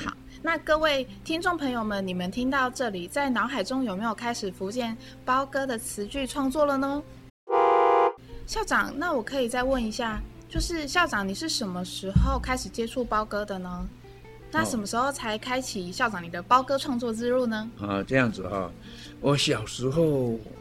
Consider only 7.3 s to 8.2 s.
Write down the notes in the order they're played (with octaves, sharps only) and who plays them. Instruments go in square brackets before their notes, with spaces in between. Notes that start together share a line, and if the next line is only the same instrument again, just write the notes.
[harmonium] F4 G4 G#4 A#4 B4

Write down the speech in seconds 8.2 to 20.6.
校长，那我可以再问一下，就是校长，你是什么时候开始接触包歌的呢？那什么时候才开启校长你的包歌创作之路呢？啊，这样子哈，我小时候